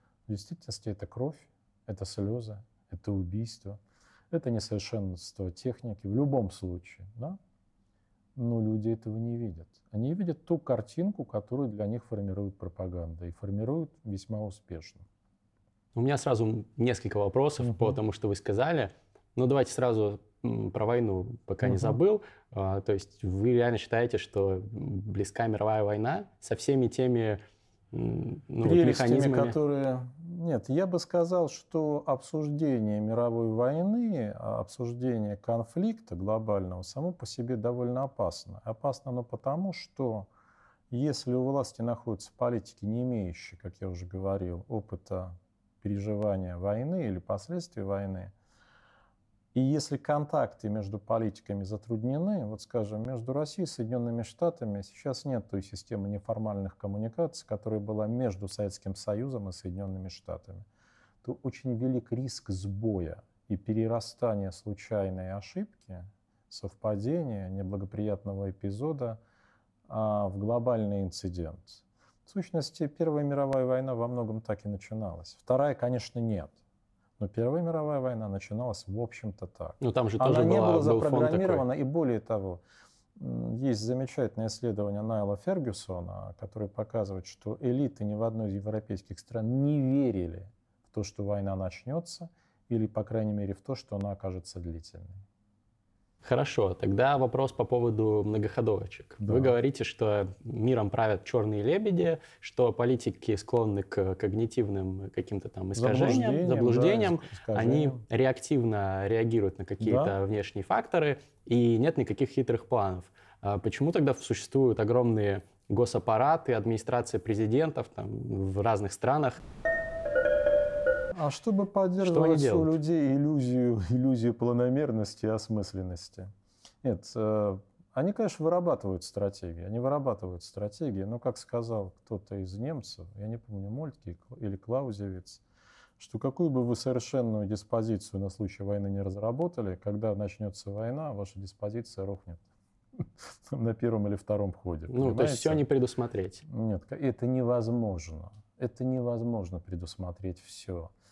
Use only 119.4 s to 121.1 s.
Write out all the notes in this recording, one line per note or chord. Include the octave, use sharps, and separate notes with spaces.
E5
D5
C5
D5
D5
C5